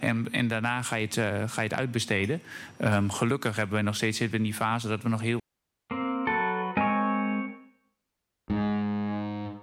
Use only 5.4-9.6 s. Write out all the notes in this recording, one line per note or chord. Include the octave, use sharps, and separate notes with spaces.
A#3 C4
F#3 A4 B4
G#3 C4 A#4 C#5 G#5
G#2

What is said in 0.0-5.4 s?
En, en daarna ga je het, uh, ga je het uitbesteden. Um, gelukkig hebben we nog steeds zitten we in die fase dat we nog heel